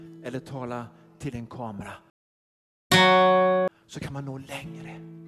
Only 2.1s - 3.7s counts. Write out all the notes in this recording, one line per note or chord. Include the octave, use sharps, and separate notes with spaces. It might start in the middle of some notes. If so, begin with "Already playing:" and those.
F#3 F#4